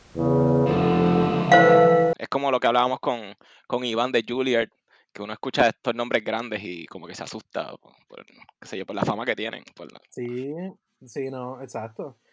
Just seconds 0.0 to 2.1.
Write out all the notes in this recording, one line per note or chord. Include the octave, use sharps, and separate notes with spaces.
E2 C#3
F1 C#2 D3 F3
E3 A4 C5 F5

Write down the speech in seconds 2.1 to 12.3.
Es como lo que hablábamos con, con Iván de Juilliard, que uno escucha estos nombres grandes y como que se asusta por, qué sé yo, por la fama que tienen. Sí, sí, no, exacto.